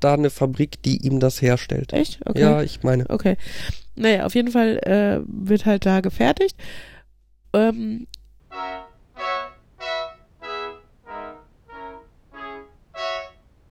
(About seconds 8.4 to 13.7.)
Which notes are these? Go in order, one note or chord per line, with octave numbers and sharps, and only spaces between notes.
C#4 F#4 A#4 E5
B3 F#4 C#5 E5
F#4 B4 E5
B3 E4 G#4 B4 E5
G#3 B3 D#4 A#4 E5
C#4 E4 A#4
C#4 E4 G#4
F#4 C#5 E5